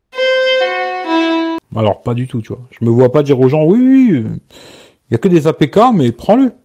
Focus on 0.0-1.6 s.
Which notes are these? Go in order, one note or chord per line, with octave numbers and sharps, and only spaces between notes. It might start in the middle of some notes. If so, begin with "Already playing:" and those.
C5
F#4
E4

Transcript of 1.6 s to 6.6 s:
Alors, pas du tout, tu vois. Je me vois pas dire aux gens, oui, oui, il y a que des APK, mais prends-le.